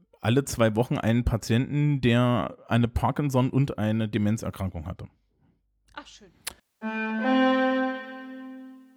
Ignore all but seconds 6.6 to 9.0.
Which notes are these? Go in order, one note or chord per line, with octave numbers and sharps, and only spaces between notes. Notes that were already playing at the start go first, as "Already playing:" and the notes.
A3
C4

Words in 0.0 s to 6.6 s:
alle zwei Wochen einen Patienten, der eine Parkinson und eine Demenzerkrankung hatte. Ach, schön.